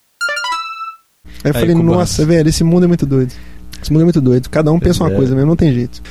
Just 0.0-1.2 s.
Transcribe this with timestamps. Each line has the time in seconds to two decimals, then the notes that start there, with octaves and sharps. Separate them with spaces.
0.21 F6
0.29 D5
0.36 F6
0.44 B5
0.52 E6